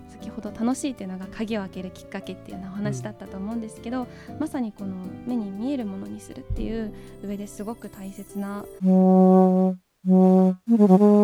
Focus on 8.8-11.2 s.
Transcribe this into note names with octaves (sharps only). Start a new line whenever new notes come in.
F#3
F#3
A#3
G#3
F#3
G#3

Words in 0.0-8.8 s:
先ほど楽しいっていうのが鍵を開けるきっかけっていうようなお話だったと思うんですけど、まさにこの目に見えるものにするっていう上ですごく大切な